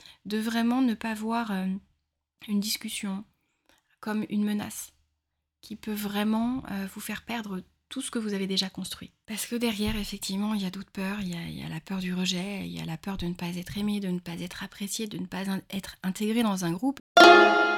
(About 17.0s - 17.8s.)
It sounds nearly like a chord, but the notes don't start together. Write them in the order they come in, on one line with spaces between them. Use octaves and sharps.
F5 F4 G#4